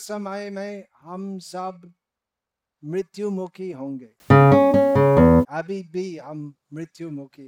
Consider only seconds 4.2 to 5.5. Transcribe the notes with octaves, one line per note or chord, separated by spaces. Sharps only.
C#3
C#4
C#4
C#3
E2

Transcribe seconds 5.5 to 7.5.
अभी भी हम मृत्युमुखी